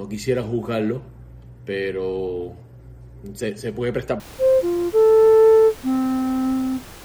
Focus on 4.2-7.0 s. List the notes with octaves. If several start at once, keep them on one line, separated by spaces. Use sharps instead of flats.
C5
F4
A4
C4